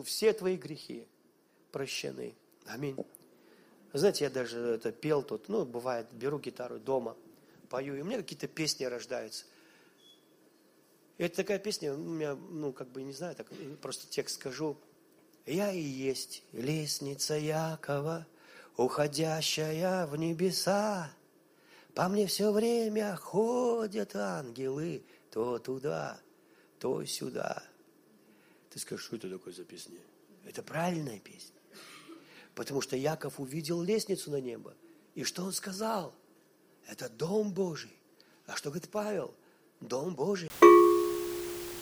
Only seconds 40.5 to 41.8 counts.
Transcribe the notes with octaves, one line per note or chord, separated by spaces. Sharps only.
F4 G#4 C#6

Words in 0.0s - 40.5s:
все твои грехи прощены. Аминь. Знаете, я даже это пел тут, ну, бывает, беру гитару дома, пою, и у меня какие-то песни рождаются. Это такая песня, у меня, ну, как бы, не знаю, так, просто текст скажу. «Я и есть лестница Якова, уходящая в небеса. По мне все время ходят ангелы, то туда, то сюда». Ты скажешь, что это такое за песня? Это правильная песня. Потому что Яков увидел лестницу на небо. И что он сказал? Это дом Божий. А что говорит Павел?– Дом Божий–